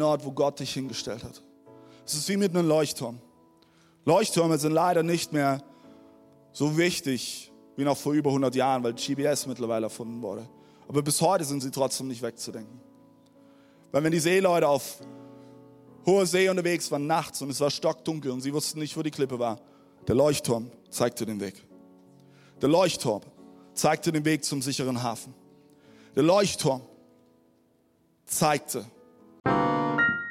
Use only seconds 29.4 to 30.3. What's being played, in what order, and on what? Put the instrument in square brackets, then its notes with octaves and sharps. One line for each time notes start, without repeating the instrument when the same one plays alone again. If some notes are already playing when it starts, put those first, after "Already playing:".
[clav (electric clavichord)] C2 C4 [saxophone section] B2 A#3 [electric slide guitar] D3
[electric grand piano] F6 A#6